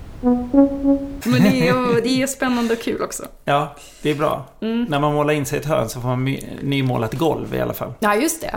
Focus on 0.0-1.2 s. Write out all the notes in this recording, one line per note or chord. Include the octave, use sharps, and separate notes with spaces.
B3
C#4
C#4